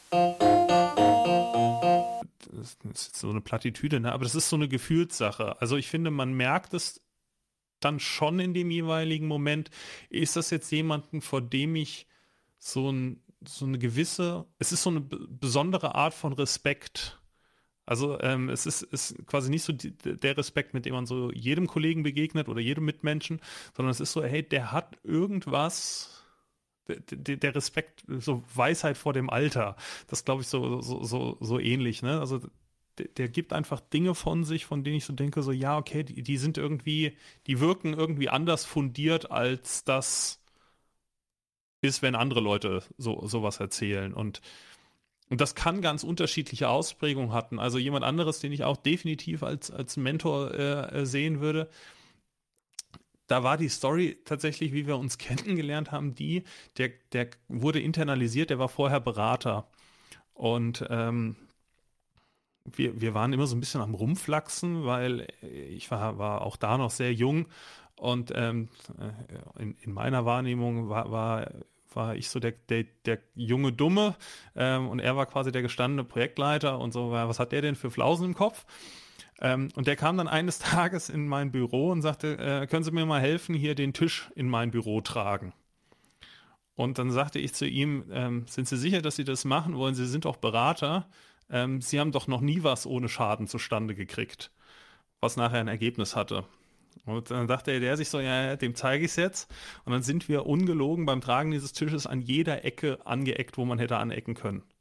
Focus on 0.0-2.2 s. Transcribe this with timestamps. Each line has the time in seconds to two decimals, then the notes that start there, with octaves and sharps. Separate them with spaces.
0.12 F3
0.41 G#2 F4
0.69 F3 D4
0.97 G#2 A#3
1.25 F3
1.54 A#2
1.82 F3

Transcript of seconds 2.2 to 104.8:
das ist so eine Plattitüde, ne? aber das ist so eine Gefühlssache. Also ich finde, man merkt es dann schon in dem jeweiligen Moment. Ist das jetzt jemanden, vor dem ich so, ein, so eine gewisse, es ist so eine besondere Art von Respekt also ähm, es ist, ist quasi nicht so die, der Respekt, mit dem man so jedem Kollegen begegnet oder jedem Mitmenschen, sondern es ist so, hey, der hat irgendwas, der, der Respekt, so Weisheit vor dem Alter. Das glaube ich so, so, so, so ähnlich, ne? Also der, der, gibt einfach Dinge von sich, von denen ich so denke, so ja, okay, die, die sind irgendwie, die wirken irgendwie anders fundiert, als das ist, wenn andere Leute so sowas erzählen. Und und das kann ganz unterschiedliche Ausprägungen hatten. Also jemand anderes, den ich auch definitiv als, als Mentor äh, äh, sehen würde, da war die Story tatsächlich, wie wir uns kennengelernt haben, die, der, der wurde internalisiert, der war vorher Berater. Und ähm, wir, wir waren immer so ein bisschen am Rumflachsen, weil ich war, war auch da noch sehr jung und ähm, äh, in, in meiner Wahrnehmung war, war war ich so der, der, der junge Dumme ähm, und er war quasi der gestandene Projektleiter und so, was hat der denn für Flausen im Kopf? Ähm, und der kam dann eines Tages in mein Büro und sagte, äh, können Sie mir mal helfen, hier den Tisch in mein Büro tragen? Und dann sagte ich zu ihm, ähm, sind Sie sicher, dass Sie das machen wollen? Sie sind doch Berater. Ähm, Sie haben doch noch nie was ohne Schaden zustande gekriegt, was nachher ein Ergebnis hatte. Und dann dachte der sich so, ja, dem zeige ich es jetzt. Und dann sind wir ungelogen beim Tragen dieses Tisches an jeder Ecke angeeckt, wo man hätte anecken können.